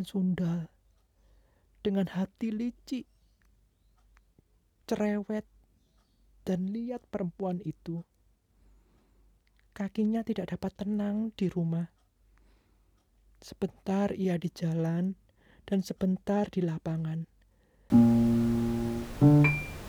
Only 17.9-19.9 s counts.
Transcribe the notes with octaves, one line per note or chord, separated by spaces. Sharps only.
A#2
D3
D7